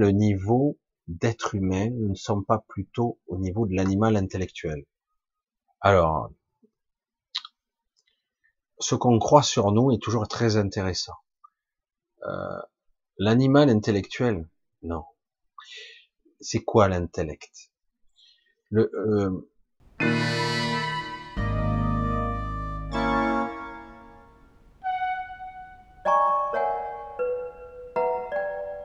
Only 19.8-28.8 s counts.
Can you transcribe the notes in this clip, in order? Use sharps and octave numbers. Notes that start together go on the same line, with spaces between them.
A#2 D#3 A3 B5 F#6 A6 C7 D#7
G#1 D#3 A#3 D5 D#5
A#3 C#4 E4 C#6 A6
F#5
D5 D#5 G5 G#5 A#5 C#6
A#4 C#5 E5 F#5 G#5
B4
B4 E5 F#5 A#5
D5 G5